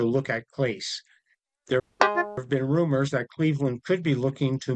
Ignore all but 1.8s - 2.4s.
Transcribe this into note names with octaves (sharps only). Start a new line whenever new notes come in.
G#3 G4
F4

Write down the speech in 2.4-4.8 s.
have been rumors that Cleveland could be looking to